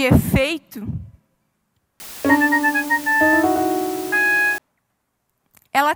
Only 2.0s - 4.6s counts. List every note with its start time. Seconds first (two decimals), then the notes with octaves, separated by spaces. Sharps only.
2.25 C#4
2.29 D4 A#5
2.41 A5
2.52 A#5
2.63 A5
2.75 G#5
2.90 A#5
3.06 A5
3.21 D#4
3.33 E4
3.43 F#4
3.56 F#4
4.12 G#5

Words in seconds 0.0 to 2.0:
efeito,